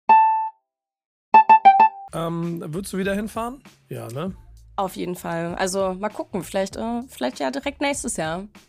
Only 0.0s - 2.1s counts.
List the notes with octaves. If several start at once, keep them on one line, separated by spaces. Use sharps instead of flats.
A5
A5
A5
G5
A5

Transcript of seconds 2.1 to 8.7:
Ähm, würdest du wieder hinfahren? Ja, ne? Auf jeden Fall. Also mal gucken, vielleicht, äh, vielleicht ja direkt nächstes Jahr.